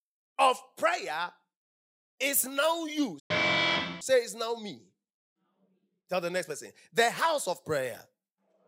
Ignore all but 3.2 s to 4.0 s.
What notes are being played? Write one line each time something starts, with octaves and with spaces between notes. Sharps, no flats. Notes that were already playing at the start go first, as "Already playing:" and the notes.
F2 E4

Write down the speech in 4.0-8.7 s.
Say it's now me. Tell the next person. The house of prayer